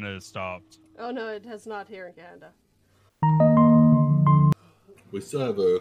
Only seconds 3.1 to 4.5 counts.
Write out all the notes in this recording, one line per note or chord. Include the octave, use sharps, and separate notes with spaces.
D#3 A#5
A#3 D#5
A#3 C6
D#3
D3
F3
D3 C6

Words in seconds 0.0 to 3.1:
of stopped. oh no, it has not here in Canada.